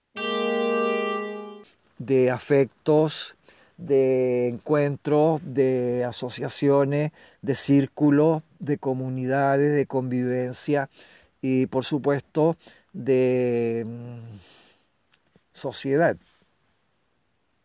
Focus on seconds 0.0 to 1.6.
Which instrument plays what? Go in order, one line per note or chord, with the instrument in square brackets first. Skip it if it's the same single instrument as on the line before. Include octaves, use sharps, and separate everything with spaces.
[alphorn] G#3 [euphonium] A#3 [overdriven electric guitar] G4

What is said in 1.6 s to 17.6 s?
de afectos, de encuentros, de asociaciones, de círculos, de comunidades, de convivencia y por supuesto de mm, sociedad.